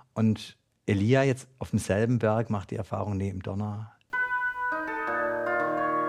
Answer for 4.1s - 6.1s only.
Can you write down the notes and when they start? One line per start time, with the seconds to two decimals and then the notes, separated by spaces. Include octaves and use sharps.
4.13 B4
4.72 D#4
4.87 A4
5.07 A#2
5.46 F4
5.60 D#3
5.77 C#5